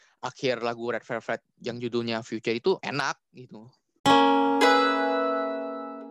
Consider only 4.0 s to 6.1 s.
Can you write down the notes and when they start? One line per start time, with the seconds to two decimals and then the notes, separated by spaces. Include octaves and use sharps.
4.06 A#3 C#4
4.61 G#4 B4 E5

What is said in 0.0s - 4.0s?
akhir lagu Red Velvet yang judulnya Future itu enak gitu.